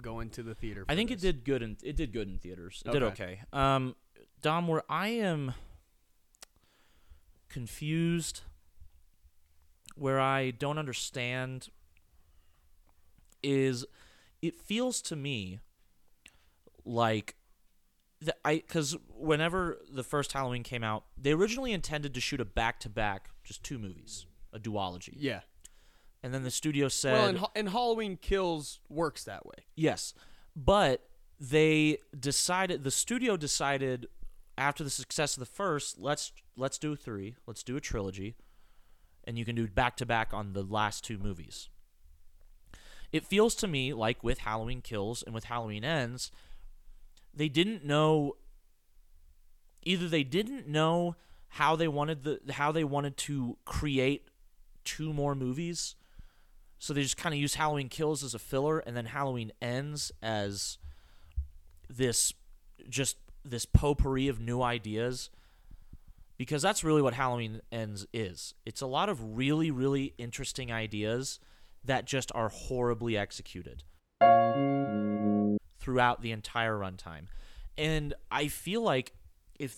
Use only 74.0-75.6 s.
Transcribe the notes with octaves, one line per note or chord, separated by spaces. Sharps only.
A#2 C#5 F5
C#3
G#2
G#2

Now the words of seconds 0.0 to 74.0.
going to the theater. I think this. it did good in it did good in theaters. It did Okay. okay. Um Dom where I am confused where I don't understand is it feels to me like that I because whenever the first Halloween came out, they originally intended to shoot a back to back, just two movies, a duology, Yeah. And then the studio said, Well, and, Ha- and Halloween Kills works that way. Yes, but they decided the studio decided after the success of the first, let's let's do three, let's do a trilogy, and you can do back to back on the last two movies. It feels to me like with Halloween Kills and with Halloween Ends, they didn't know either they didn't know how they wanted the how they wanted to create two more movies so they just kind of use Halloween Kills as a filler, and then Halloween Ends as this just this potpourri of new ideas. Because that's really what Halloween Ends is. It's a lot of really, really interesting ideas that just are horribly executed